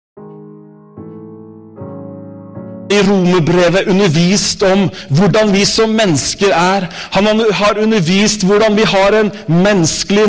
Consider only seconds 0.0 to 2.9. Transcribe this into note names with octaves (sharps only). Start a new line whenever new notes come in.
D#3 G#3 D#4
G#2 E3 A3
G#2 D#3 F#3 C#4 G#4
A2 F#3 C#4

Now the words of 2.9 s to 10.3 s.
i romerbrevet undervist om hvordan vi som mennesker er. Han har undervist hvordan vi har en menneskelig